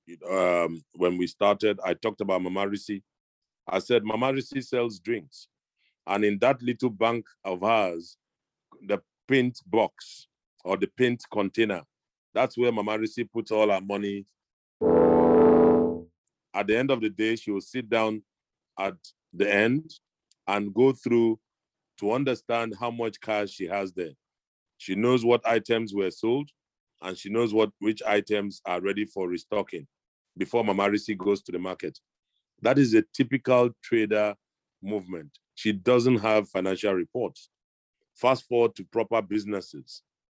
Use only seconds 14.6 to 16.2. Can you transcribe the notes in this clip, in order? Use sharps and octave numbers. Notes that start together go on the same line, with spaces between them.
E2 G2 B3 A4